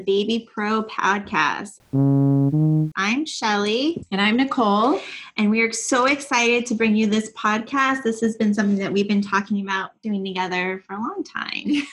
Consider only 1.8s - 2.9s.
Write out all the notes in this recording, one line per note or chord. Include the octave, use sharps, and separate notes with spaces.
C#3
D#3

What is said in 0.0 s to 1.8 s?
Baby Pro podcast.